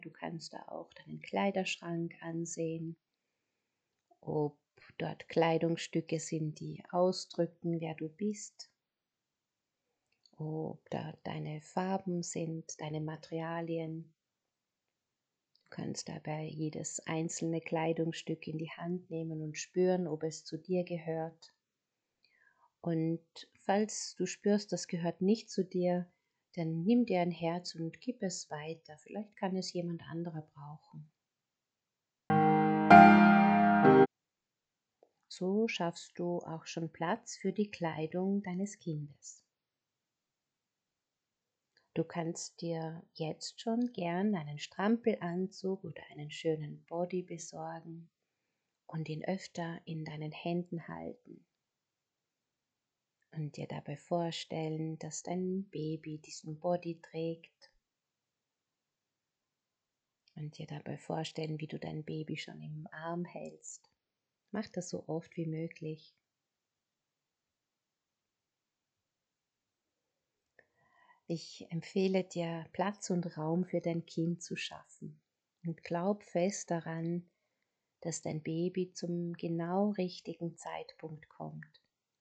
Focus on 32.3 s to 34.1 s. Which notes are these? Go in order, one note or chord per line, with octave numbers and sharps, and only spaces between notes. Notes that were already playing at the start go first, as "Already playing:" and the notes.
Already playing: G#2 D#3
G#2 F3 F5 G5
C3 D#3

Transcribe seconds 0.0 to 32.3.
Du kannst da auch deinen Kleiderschrank ansehen, ob dort Kleidungsstücke sind, die ausdrücken, wer du bist, ob da deine Farben sind, deine Materialien. Du kannst dabei jedes einzelne Kleidungsstück in die Hand nehmen und spüren, ob es zu dir gehört. Und falls du spürst, das gehört nicht zu dir, dann nimm dir ein Herz und gib es weiter. Vielleicht kann es jemand anderer brauchen.